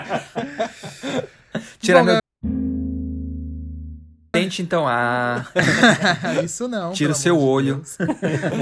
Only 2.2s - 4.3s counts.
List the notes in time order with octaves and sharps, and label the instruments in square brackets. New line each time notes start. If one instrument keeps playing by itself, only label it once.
[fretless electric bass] D#2 G#3 A#3 C4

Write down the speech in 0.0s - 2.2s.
Tira meu né?